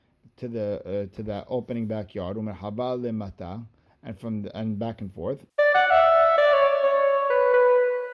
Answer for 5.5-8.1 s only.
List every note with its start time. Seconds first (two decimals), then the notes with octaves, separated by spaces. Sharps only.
5.59 D5
5.74 F#5
5.91 E5
6.37 D5
6.53 C#5
6.83 C#5
7.30 B4
7.53 B4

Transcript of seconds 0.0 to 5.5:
to the uh, to the opening backyard, umerhava lemata, and from the, and back and forth.